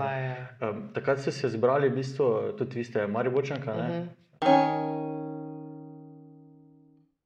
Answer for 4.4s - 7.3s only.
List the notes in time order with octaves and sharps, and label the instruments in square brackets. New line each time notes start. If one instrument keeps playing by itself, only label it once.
[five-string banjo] D#3 C#4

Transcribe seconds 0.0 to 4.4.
Ja. Um, takrat ste se zbrali, v bistvu, tudi vi ste, Marijo Bočanka. Mm -hmm.